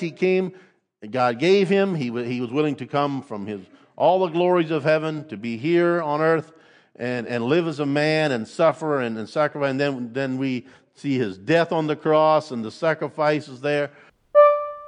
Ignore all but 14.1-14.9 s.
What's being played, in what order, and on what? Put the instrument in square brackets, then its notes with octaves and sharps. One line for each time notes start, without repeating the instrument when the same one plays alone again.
[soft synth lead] D5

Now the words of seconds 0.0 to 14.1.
He came, God gave him, he, he was willing to come from his, all the glories of heaven to be here on earth and, and live as a man and suffer and, and sacrifice. And then, then we see his death on the cross and the sacrifices there